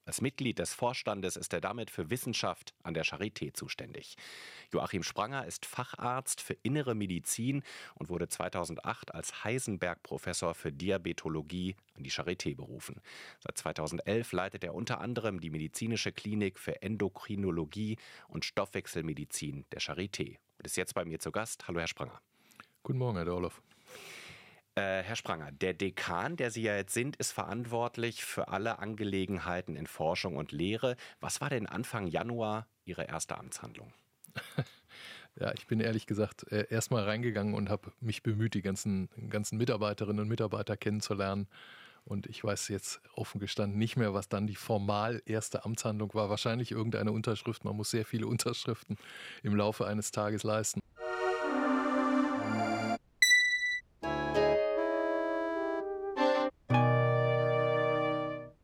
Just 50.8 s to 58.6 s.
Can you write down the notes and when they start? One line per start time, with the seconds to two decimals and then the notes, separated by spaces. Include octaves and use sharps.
50.95 F#4 A#4 D#5 F6
51.40 C4 D4 D5
52.34 A2 F5 D7
53.22 B6
54.03 D2 E4 C#5 E5 G#5
54.34 D#4 G#4 C#5 D#5
54.77 E4
55.54 G4
56.17 C4 D4 A5
56.70 B2 D#3 D5 G#5